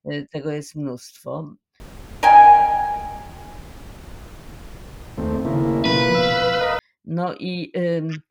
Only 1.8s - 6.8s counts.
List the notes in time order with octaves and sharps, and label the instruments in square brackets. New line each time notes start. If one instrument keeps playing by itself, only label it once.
[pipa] A#4 D#5 G5 G#5
[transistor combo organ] D#2 A3 C4
C#3 A#3 E4
[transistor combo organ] B2 F3 A#3 [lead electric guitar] B4
[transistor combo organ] F5 E6
A#4 D#5 F5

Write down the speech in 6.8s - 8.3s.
No i